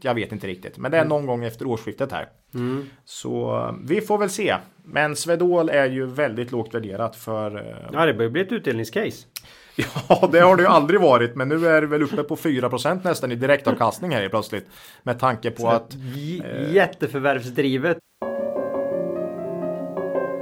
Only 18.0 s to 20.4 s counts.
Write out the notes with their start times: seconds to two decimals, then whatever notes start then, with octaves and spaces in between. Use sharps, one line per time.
18.21 A#3 C#5
18.38 A#3 D5
18.56 C#4 C5
18.74 C#4 C#5
18.91 F3 D5
19.09 F3
19.16 D#5
19.27 F3
19.38 E5
19.45 F3
19.61 C#4 D#5
19.80 C#4
19.97 F#3 C#5
20.15 C#4 C5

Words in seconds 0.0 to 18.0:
Jag vet inte riktigt. Men det är mm. någon gång efter årsskiftet här. Mm. Så eh, vi får väl se. Men Svedol är ju väldigt lågt värderat för... Ja, det börjar bli ett utdelningscase. Ja, det har det ju aldrig varit, men nu är det väl uppe på 4% nästan i direktavkastning här plötsligt. Med tanke på att... Eh, jätteförvärvsdrivet.